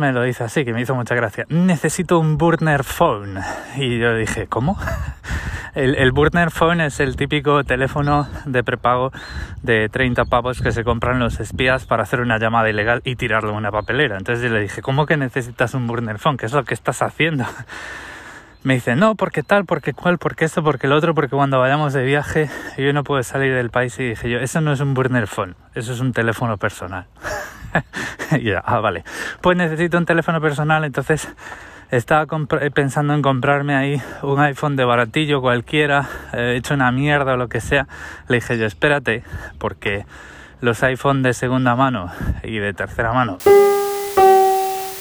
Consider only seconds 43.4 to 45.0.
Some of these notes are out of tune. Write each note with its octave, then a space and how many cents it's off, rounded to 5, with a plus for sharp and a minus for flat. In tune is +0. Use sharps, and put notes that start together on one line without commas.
G4 +45
G4 -40